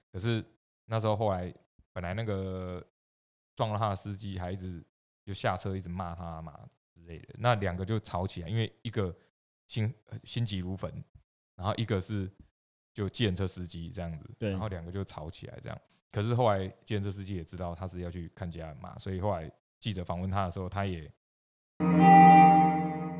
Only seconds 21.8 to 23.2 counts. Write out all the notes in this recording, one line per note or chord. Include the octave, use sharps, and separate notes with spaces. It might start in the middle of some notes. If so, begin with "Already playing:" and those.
Already playing: F2 D#3
G4